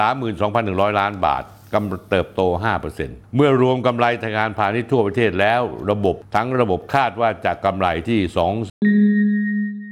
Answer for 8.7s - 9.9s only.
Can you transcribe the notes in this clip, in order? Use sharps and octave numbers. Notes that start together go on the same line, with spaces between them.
G#3 A#6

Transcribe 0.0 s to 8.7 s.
32,100 ล้านบาท กำเติบโต 5%เมื่อรวมกำไรธนาคารพาณิชย์ทั่วประเทศแล้ว ระบบทั้งระบบคาดว่าจะกำไรที่